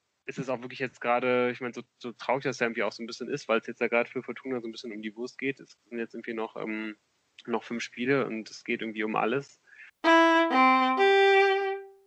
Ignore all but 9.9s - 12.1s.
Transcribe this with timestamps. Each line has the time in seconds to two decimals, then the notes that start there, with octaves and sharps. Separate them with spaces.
10.04 E4
10.51 C4
10.98 G4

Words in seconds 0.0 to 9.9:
ist es auch wirklich jetzt gerade, ich meine, so, so traurig das ja irgendwie auch so ein bisschen ist, weil es jetzt ja gerade für Fortuna so ein bisschen um die Wurst geht. Es sind jetzt irgendwie noch, ähm, noch fünf Spiele und es geht irgendwie um alles.